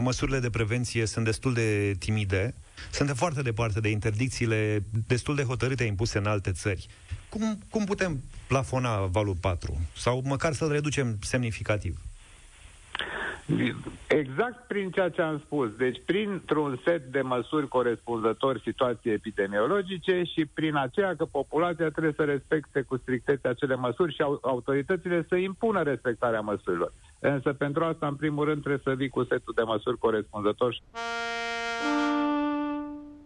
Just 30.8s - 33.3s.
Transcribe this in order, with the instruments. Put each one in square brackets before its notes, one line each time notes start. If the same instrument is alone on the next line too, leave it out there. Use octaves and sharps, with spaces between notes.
[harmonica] A#3
[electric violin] D4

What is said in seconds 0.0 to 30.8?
Măsurile de prevenție sunt destul de timide. Suntem foarte departe de interdicțiile destul de hotărâte impuse în alte țări. Cum, cum putem plafona valul 4? Sau măcar să-l reducem semnificativ? Exact prin ceea ce am spus. Deci printr-un set de măsuri corespunzător situației epidemiologice și prin aceea că populația trebuie să respecte cu strictețe acele măsuri și autoritățile să impună respectarea măsurilor. Însă pentru asta, în primul rând, trebuie să vii cu setul de măsuri corespunzător și